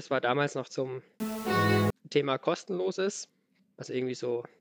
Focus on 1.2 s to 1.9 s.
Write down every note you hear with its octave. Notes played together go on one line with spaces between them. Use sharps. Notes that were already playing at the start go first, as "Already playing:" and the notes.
Already playing: A3
G#2 E3 G#3 F#4